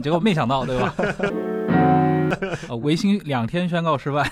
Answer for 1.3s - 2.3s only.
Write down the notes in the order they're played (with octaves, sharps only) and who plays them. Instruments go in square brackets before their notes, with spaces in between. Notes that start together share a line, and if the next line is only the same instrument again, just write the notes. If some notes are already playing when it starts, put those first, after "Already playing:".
Already playing: [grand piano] F#3 A3 D#4 A4 C5
F#2 D#3 F#3 C4 F#4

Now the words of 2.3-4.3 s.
呃，维新两天宣告失败。